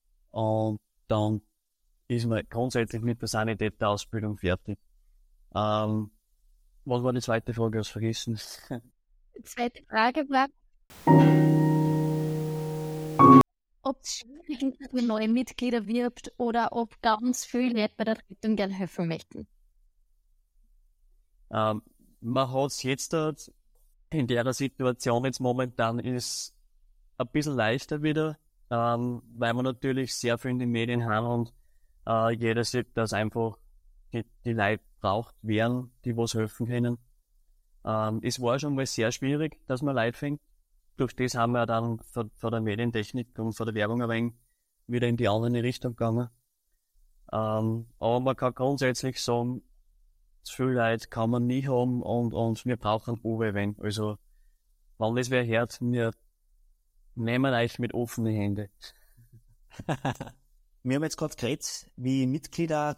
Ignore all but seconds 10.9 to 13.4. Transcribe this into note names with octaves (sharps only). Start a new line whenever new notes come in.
D#3 F#3 C#4 F4 A#5
C#3 F3 C4 C#6